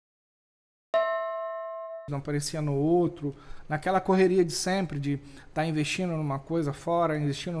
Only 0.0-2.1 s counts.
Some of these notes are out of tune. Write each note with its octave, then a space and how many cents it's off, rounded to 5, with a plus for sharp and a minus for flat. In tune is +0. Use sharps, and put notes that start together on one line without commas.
E5 +0 C6 +30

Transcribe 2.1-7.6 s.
não aparecia no outro, naquela correria de sempre de estar tá investindo numa coisa fora, investindo